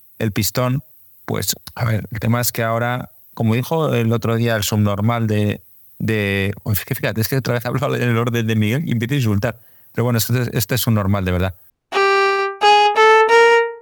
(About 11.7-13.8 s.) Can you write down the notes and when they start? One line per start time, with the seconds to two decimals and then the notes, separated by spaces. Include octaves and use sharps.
11.93 G4
12.62 G#4
12.96 A4
13.30 A#4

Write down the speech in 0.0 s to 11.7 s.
el pistón, pues, a ver, el tema es que ahora, como dijo el otro día el subnormal de, de fíjate, es que otra vez hablo en el orden de Miguel y empiezo a insultar. Pero bueno, este, este es un normal, de verdad.